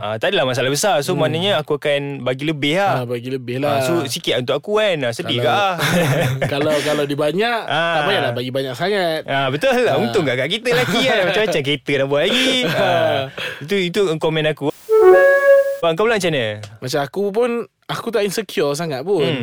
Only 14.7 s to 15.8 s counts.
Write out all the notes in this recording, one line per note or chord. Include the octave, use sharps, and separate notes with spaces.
A4
F#4
C#5